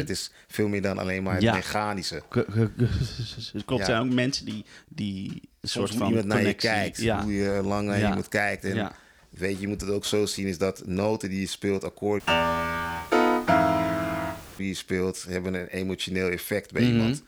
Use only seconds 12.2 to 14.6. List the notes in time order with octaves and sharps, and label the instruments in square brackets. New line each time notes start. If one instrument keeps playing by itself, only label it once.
[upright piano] E2 D5 E7 F7
B3 D#4 F4 A4
F2 G#2 E3 E4 F5